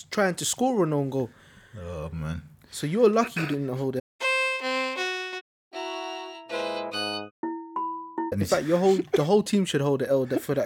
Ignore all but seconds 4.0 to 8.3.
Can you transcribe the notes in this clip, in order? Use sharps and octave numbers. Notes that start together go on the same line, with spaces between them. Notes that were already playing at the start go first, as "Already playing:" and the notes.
C5
C4
F#4
E4 F#4 A#5
A#2 G#3 E4 B4 C5
G#2 D#6 F#6
E4
B5
E4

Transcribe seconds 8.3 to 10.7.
In fact, your whole the whole team should hold the L for that.